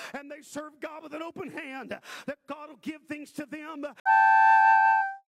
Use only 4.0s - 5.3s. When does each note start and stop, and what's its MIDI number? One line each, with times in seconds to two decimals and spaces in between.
4.07 5.13 79
4.07 5.00 81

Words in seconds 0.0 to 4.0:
and they serve God with an open hand. That God will give things to them